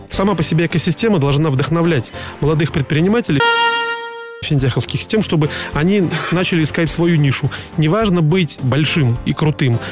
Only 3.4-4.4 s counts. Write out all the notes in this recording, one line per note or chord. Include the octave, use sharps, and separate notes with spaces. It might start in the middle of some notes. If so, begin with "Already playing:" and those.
Already playing: A#4